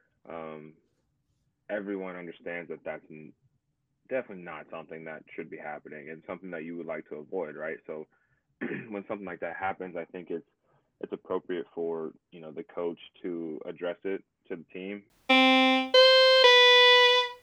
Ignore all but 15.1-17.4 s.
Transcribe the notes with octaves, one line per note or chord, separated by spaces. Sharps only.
C4
C5
B4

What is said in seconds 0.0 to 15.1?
um, everyone understands that that's definitely not something that should be happening and something that you would like to avoid, right? So when something like that happens, I think it's it's appropriate for you know the coach to address it to the team.